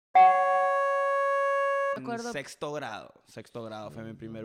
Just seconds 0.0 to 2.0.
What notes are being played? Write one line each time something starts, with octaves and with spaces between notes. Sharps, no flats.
C#5 F#5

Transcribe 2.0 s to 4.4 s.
acuerdo- sexto grado. Sexto grado fue mi primer